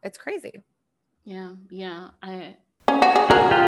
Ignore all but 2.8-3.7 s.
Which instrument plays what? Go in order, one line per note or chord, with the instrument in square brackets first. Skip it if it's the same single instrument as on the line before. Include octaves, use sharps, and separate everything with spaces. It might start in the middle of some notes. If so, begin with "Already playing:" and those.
[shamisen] C#4
F#4
G#4
[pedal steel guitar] F#4 G#4 [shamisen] A#4
[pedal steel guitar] F4 G4